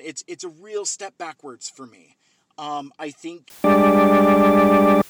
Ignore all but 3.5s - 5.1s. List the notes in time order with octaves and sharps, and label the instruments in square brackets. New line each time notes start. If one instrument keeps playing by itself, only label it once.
[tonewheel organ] G3 G#3 D4 D5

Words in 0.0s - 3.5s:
it's it's a real step backwards for me. Um, I think